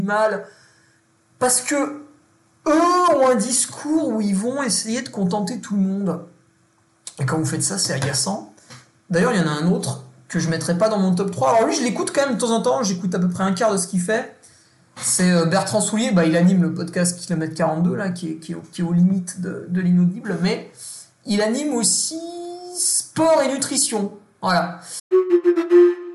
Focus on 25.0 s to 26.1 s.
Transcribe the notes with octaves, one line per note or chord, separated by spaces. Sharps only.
F#4
F4
F4
E4
F4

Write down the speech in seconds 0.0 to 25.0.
mal. Parce que eux ont un discours où ils vont essayer de contenter tout le monde. Et quand vous faites ça, c'est agaçant. D'ailleurs, il y en a un autre que je mettrai pas dans mon top 3. Alors lui, je l'écoute quand même de temps en temps, j'écoute à peu près un quart de ce qu'il fait. C'est euh, Bertrand Soulier, bah, il anime le podcast Kilomètre 42, là, qui est, qui est, aux limites de, de l'inaudible, mais il anime aussi sport et nutrition. Voilà.